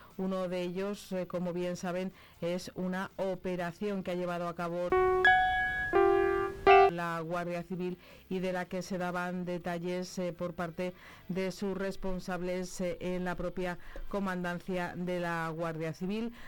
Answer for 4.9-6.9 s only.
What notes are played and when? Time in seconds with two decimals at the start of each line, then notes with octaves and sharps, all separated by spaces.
4.92 F#4
5.25 F#5 G#6
5.93 F4 G4
6.67 G4 F5 F#5 E7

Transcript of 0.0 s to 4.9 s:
Uno de ellos, eh, como bien saben, es una operación que ha llevado a cabo